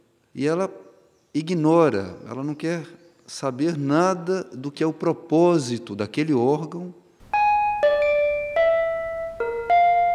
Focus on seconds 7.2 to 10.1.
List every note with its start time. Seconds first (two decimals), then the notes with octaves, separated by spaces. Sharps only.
7.34 G#5
7.83 D5
8.02 D7
8.56 E5
9.40 A#4
9.70 F5